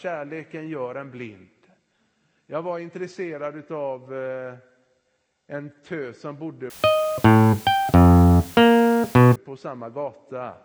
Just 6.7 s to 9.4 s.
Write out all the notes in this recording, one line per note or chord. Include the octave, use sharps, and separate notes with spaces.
D#5
A2
G5
F2
A#3
B2